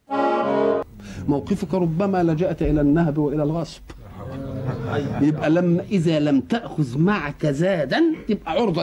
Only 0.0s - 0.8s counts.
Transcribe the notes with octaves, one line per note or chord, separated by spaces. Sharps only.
A#2 G#3 C#4
F#2 C#3 G#3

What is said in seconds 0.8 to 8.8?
موقفك ربما لجأت إلى النهب وإلى الغصب. يبقى لما إذا لم تأخذ معك زادا تبقى عرضة